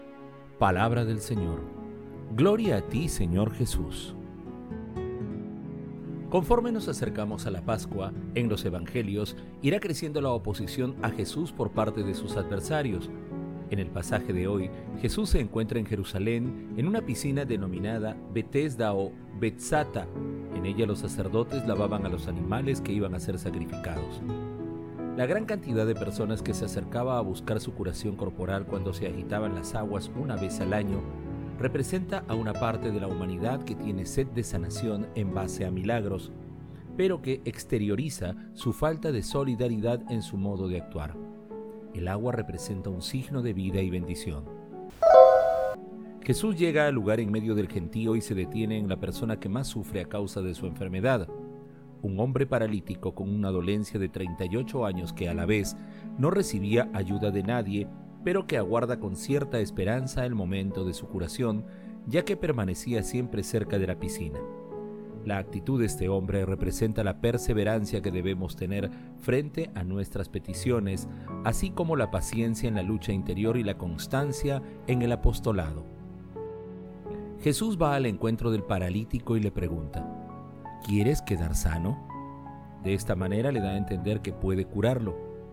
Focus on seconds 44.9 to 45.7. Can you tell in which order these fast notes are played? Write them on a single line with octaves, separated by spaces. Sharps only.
E5 D#5 F#5 C5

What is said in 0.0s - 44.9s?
Palabra del Señor. Gloria a ti, Señor Jesús. Conforme nos acercamos a la Pascua, en los Evangelios irá creciendo la oposición a Jesús por parte de sus adversarios, en el pasaje de hoy, Jesús se encuentra en Jerusalén en una piscina denominada Betesda o Betzata. En ella los sacerdotes lavaban a los animales que iban a ser sacrificados. La gran cantidad de personas que se acercaba a buscar su curación corporal cuando se agitaban las aguas una vez al año representa a una parte de la humanidad que tiene sed de sanación en base a milagros, pero que exterioriza su falta de solidaridad en su modo de actuar. El agua representa un signo de vida y bendición.